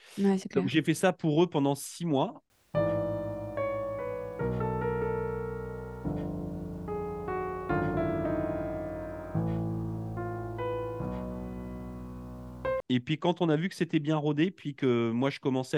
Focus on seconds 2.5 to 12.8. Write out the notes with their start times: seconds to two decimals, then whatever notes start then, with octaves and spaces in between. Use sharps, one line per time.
2.74 A1 G#2 E3 D5
3.57 C#5
3.99 B4
4.39 B1 B2 A#4
4.60 A4
4.81 A#4
5.02 A4
6.05 G1 F2 D3
6.88 G#4
7.28 F#4
7.69 G#1 F#2 D3 F4
7.97 E4
8.25 D#4
9.34 A1 A2 E3
10.17 F4
10.58 B4
10.99 B1 B2
12.65 C5